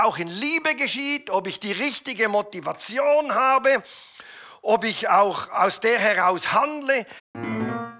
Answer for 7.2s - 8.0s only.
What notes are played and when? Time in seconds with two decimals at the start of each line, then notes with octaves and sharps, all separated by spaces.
7.35 A#2
7.43 A2
7.51 A3
7.60 B2
7.68 A#3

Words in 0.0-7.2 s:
auch in Liebe geschieht, ob ich die richtige Motivation habe, ob ich auch aus der heraus handle.